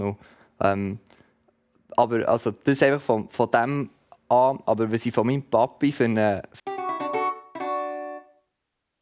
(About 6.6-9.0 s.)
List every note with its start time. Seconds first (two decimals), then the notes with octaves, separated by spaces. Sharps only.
6.67 G4
6.78 F#4
6.89 E4
7.00 D4 F#4
7.13 F#4 A4
7.55 E4
7.60 D4 F#4